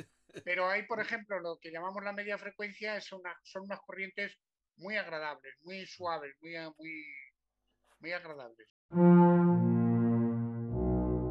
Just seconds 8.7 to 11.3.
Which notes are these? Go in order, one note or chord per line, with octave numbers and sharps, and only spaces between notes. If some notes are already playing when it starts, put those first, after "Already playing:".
F3
A#2
B1